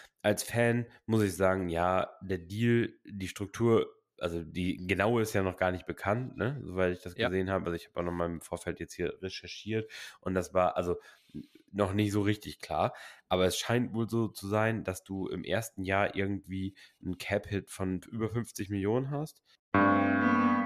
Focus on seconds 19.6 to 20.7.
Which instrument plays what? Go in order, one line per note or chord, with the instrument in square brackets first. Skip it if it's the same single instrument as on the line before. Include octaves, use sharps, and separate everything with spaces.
[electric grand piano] G2 [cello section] A3 C4
[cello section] A#3 B3